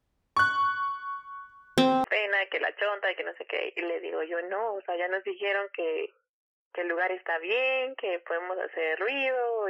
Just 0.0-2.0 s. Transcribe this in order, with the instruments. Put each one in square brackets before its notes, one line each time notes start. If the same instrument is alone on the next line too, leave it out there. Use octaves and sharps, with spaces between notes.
[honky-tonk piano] C#6 F#6
[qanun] C4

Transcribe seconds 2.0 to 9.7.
pena, que la chonta y que no sé qué. Y le digo yo, no, o sea, ya nos dijeron que, que el lugar está bien, que podemos hacer ruido